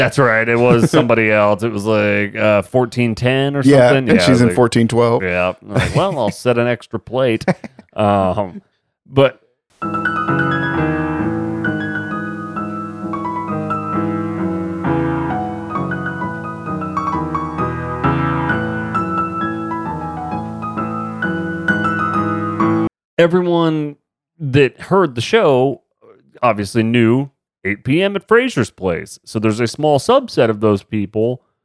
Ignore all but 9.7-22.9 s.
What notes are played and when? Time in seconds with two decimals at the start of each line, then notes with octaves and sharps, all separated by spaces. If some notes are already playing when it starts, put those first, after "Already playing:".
9.82 G#2 E3 E6
9.94 E6
10.05 F#6
10.16 D#6
10.28 F#2 C#3 E3 E6
10.39 F#6
10.51 G#6
10.63 G#6
10.74 E2 D#3
11.19 A2 E3
11.64 G#2 D#3 F#6
11.80 G#6
11.95 F#6
12.11 G#2 E3 D#6
12.56 G#2 E3 E6
13.02 G#2 E3
13.13 C#6
13.25 B5
13.36 B5
13.48 G#2 D#3 D#6
13.70 E6
13.93 G#2 E3
14.38 F#2 E3
14.84 E2 C#3 E3
15.29 G#2 E3 F#5
15.70 D#6
15.75 F#2 C#3 E3 C#6
15.91 F#6
16.06 F#6
16.21 A2 E3 B5
16.44 D#6
16.66 F#2 D#3 D#6
16.81 E6
16.97 C#6
17.07 C#6
17.12 E2 D#3 B5
17.35 C#6
17.58 E2 B2 D#6
18.04 E2 C#3 E3 E6
18.49 A2 F#6
18.54 E3
18.94 F#2 E6
18.98 E3
19.18 E6
19.41 A2 E3 G#6
19.71 B5
19.85 E2 A5
19.91 D#3
20.01 G#5
20.17 F#5
20.31 A2 E3 G#5
20.62 D#6
20.77 A2 E3 E6
21.22 F#2 E3 F#6
21.68 G#2 E3 F#6
21.84 E6
21.99 D#6
22.14 G#2 E3 D#6
22.60 A2 E3 C#6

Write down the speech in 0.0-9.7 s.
That's right. It was somebody else. It was like uh, 1410 or yeah, something. and she's in like- fourteen twelve. yeah. Like, well, I'll set an extra plate. Um, but